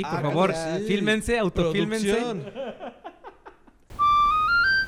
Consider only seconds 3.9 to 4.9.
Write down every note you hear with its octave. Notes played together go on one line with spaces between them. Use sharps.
D6
D#6
F6
G6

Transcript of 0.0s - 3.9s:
Por Ah, favor, sí. fílmense, autofílmense.